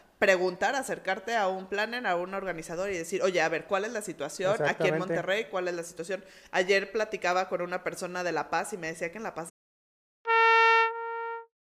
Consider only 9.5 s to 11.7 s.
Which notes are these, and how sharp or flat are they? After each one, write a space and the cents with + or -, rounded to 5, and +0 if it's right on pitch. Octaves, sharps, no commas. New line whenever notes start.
A#4 -45
A#4 -20